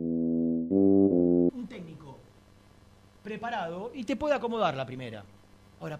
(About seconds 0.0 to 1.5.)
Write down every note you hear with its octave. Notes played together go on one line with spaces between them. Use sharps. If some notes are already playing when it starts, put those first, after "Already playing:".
Already playing: E2
G2
F2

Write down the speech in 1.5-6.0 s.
un técnico preparado y te puede acomodar la primera. Ahora,